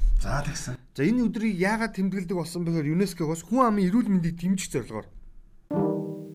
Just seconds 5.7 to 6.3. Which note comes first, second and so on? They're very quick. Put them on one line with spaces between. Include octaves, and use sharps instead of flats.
D4 E3 G3 D#3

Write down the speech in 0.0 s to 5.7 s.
За тэгсэн. За энэ өдрийг яагаад тэмдэглэдэг болсон бэхээр ЮНЕСКО-гоос хүн амын эрүүл мэндийг дэмжих зорилгоор